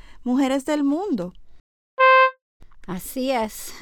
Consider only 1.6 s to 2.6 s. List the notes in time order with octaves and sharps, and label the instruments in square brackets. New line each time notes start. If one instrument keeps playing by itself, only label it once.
[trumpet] C5